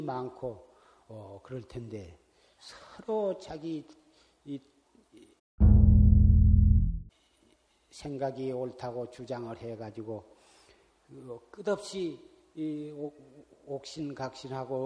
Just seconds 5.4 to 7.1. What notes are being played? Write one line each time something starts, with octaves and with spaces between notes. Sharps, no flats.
E1 A#1 E2 G#2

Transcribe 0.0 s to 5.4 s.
많고 어, 그럴 텐데 서로 자기 이,